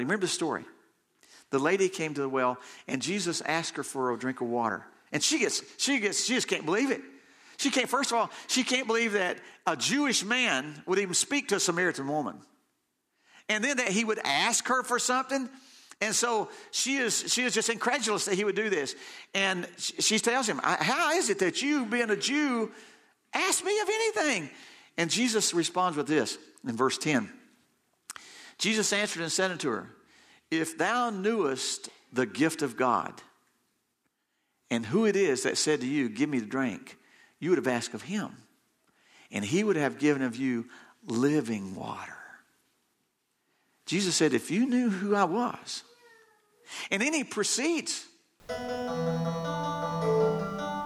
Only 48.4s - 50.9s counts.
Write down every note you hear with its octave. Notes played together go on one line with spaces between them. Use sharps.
B3 E5
B3
E3
E3
E3
D4
D4
E3
D3 E5
G3
G3
D4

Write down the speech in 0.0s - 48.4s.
You remember the story? The lady came to the well, and Jesus asked her for a drink of water. And she gets, she gets, she just can't believe it. She can't, first of all, she can't believe that a Jewish man would even speak to a Samaritan woman. And then that he would ask her for something. And so she is, she is just incredulous that he would do this. And she tells him, How is it that you, being a Jew, ask me of anything? And Jesus responds with this in verse 10. Jesus answered and said unto her, If thou knewest the gift of God, and who it is that said to you, Give me the drink, you would have asked of him, and he would have given of you living water. Jesus said, If you knew who I was, and then he proceeds.